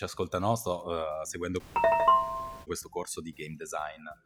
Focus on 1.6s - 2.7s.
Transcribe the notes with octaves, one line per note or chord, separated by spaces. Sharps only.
A#5
E5
A#5
E5
C6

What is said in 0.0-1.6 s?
ascolta no, sto eh, seguendo